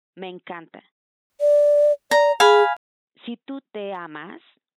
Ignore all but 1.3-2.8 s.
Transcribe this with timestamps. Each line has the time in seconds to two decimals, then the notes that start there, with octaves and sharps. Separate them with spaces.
1.41 D5
2.11 D5 A#5
2.40 G#4 F5 G#5 B5